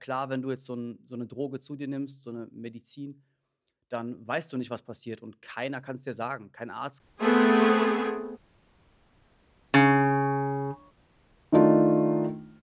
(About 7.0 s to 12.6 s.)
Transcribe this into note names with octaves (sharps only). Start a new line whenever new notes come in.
A3 B3 C4 G#4
C#3
D#3 A3 D4 D#4 F4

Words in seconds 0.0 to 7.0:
klar, wenn du jetzt so, ein, so eine Droge zu dir nimmst, so eine Medizin, dann weißt du nicht, was passiert und keiner kann es dir sagen. Kein Arzt,